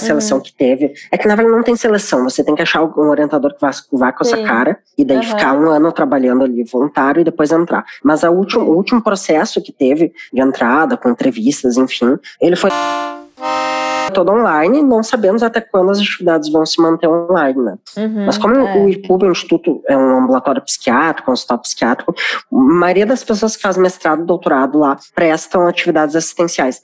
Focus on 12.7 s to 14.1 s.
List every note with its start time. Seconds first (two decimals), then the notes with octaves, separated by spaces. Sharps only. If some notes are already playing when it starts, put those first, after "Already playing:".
Already playing: D4 F4
13.40 C4 D#4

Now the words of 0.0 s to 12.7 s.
seleção que teve, é que na verdade não tem seleção, você tem que achar um orientador que vá, vá com Sim. essa cara e daí ficar um ano trabalhando ali voluntário e depois entrar. Mas a último, o último processo que teve de entrada, com entrevistas, enfim, ele foi